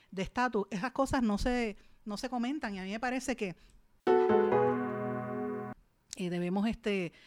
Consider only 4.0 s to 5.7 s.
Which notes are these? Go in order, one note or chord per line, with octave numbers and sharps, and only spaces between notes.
B3 F#4 A4
G#3 F#4 A4
B2 G#4 B4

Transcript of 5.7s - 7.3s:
eh, debemos este,